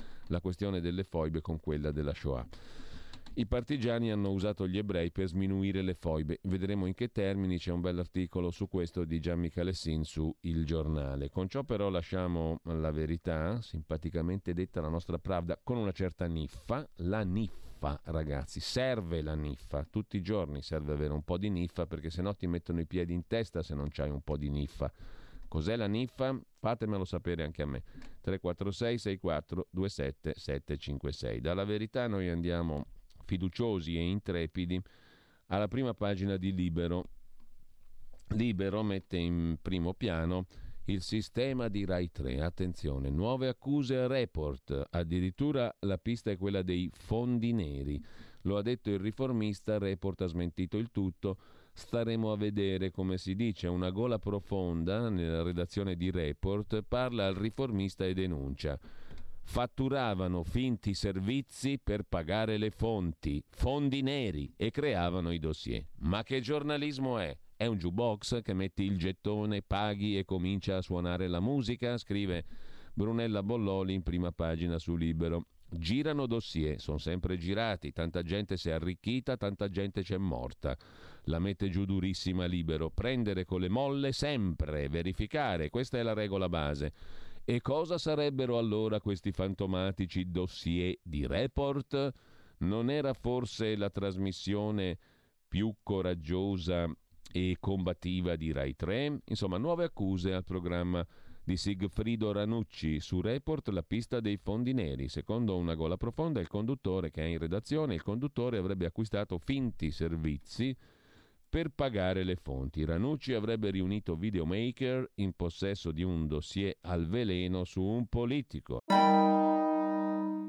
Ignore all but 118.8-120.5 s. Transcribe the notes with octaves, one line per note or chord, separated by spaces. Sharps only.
G3 D#4 A#4 G5 B5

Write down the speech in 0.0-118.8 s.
la questione delle foibe con quella della Shoah. I partigiani hanno usato gli ebrei per sminuire le foibe. Vedremo in che termini, c'è un bell'articolo su questo di Gian Michalessin su Il Giornale. Con ciò però lasciamo la verità, simpaticamente detta la nostra Pravda, con una certa niffa. La niffa, ragazzi, serve la niffa. Tutti i giorni serve avere un po' di niffa perché se no ti mettono i piedi in testa se non c'hai un po' di niffa. Cos'è la niffa? Fatemelo sapere anche a me. 346 64 27 756. Dalla verità noi andiamo fiduciosi e intrepidi alla prima pagina di Libero. Libero mette in primo piano il sistema di Rai 3. Attenzione, nuove accuse a report. Addirittura la pista è quella dei fondi neri. Lo ha detto il riformista, report ha smentito il tutto. Staremo a vedere, come si dice, una gola profonda nella redazione di report parla al riformista e denuncia fatturavano finti servizi per pagare le fonti, fondi neri e creavano i dossier. Ma che giornalismo è? È un jukebox che metti il gettone, paghi e comincia a suonare la musica? Scrive Brunella Bolloli in prima pagina su Libero. Girano dossier, sono sempre girati, tanta gente si è arricchita, tanta gente c'è morta. La mette giù durissima Libero. Prendere con le molle sempre, verificare, questa è la regola base. E cosa sarebbero allora questi fantomatici dossier di report? Non era forse la trasmissione più coraggiosa e combattiva di Rai 3? Insomma, nuove accuse al programma di Sigfrido Ranucci su Report la pista dei fondi neri. Secondo una gola profonda, il conduttore che è in redazione, il conduttore avrebbe acquistato finti servizi per pagare le fonti. Ranucci avrebbe riunito videomaker in possesso di un dossier al veleno su un politico.